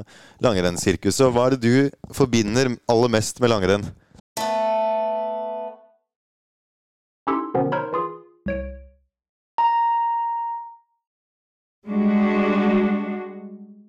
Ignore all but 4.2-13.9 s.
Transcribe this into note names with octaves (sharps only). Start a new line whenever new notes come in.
A3 B3
C#4 D#4 E4 G4 A4 C6
B2 D3 D#3 F3 B3 C#4
D#4 A#4 C5 C#5 B5 C6
E3 F4 G#4
C2 C#5 D7
A#5
G3 G#3 D4 F#4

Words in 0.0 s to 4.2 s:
langrennssirkuset. Hva er det du forbinder aller mest med langrenn?